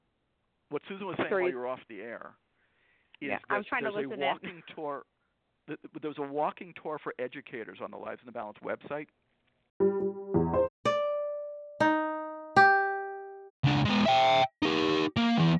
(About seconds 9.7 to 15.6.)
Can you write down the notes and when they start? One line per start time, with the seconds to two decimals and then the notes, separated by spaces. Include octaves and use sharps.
9.80 G3
10.00 G3
10.34 E2
10.54 C5
10.85 D5
11.80 D#4
12.56 G4
13.64 C#2 D4
13.85 G#3 B3
14.06 E5 G5
14.62 D#4 G4
15.16 A#3
15.38 E3 B3